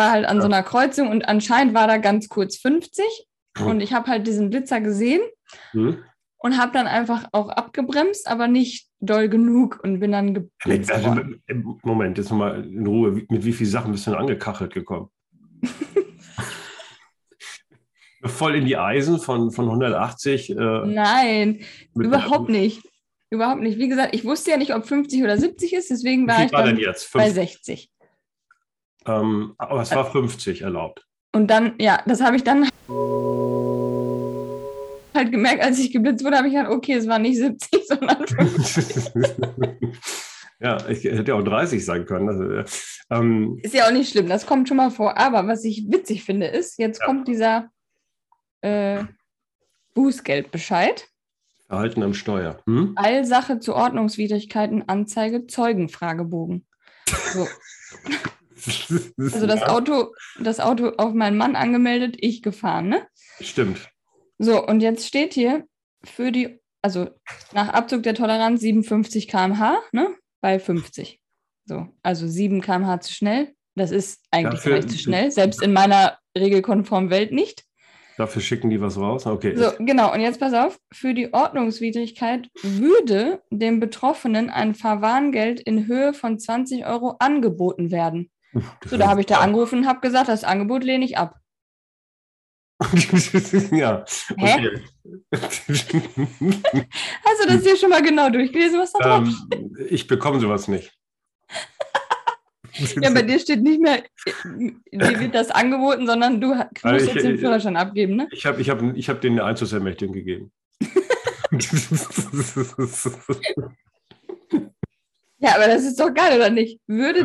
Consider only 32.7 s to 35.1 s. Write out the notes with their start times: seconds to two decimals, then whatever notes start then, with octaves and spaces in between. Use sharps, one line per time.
32.89 B2 G#4 C#5 B5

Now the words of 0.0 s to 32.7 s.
war halt an so einer Kreuzung und anscheinend war da ganz kurz 50 und ich habe halt diesen Blitzer gesehen hm. und habe dann einfach auch abgebremst, aber nicht doll genug und bin dann geblitzt also, Moment, jetzt nochmal in Ruhe. Mit wie vielen Sachen bist du denn angekachelt gekommen? Voll in die Eisen von, von 180? Äh, Nein, überhaupt nicht. Überhaupt nicht. Wie gesagt, ich wusste ja nicht, ob 50 oder 70 ist, deswegen war ich war dann bei 60. Ähm, aber es war 50 erlaubt. Und dann, ja, das habe ich dann